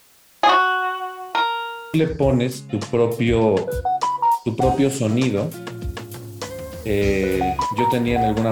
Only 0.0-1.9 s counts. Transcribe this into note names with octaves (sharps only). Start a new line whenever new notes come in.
G#4
F#4
A#4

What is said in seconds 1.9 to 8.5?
le pones tu propio, tu propio sonido, Eh, yo tenía en alguna